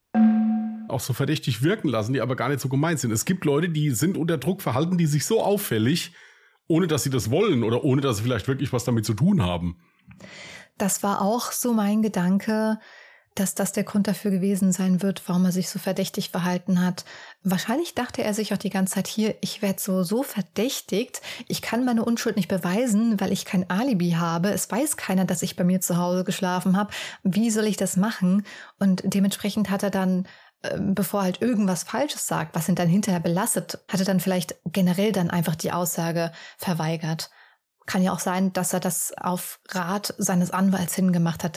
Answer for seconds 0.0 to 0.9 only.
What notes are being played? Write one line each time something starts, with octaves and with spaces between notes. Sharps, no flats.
A3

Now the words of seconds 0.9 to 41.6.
auch so verdächtig wirken lassen, die aber gar nicht so gemeint sind. Es gibt Leute, die sind unter Druck, verhalten die sich so auffällig, ohne dass sie das wollen oder ohne dass sie vielleicht wirklich was damit zu tun haben. Das war auch so mein Gedanke, dass das der Grund dafür gewesen sein wird, warum er sich so verdächtig verhalten hat. Wahrscheinlich dachte er sich auch die ganze Zeit hier, ich werde so, so verdächtigt, ich kann meine Unschuld nicht beweisen, weil ich kein Alibi habe, es weiß keiner, dass ich bei mir zu Hause geschlafen habe, wie soll ich das machen? Und dementsprechend hat er dann ähm, bevor er halt irgendwas Falsches sagt, was ihn dann hinterher belastet, hat er dann vielleicht generell dann einfach die Aussage verweigert. Kann ja auch sein, dass er das auf Rat seines Anwalts hingemacht hat.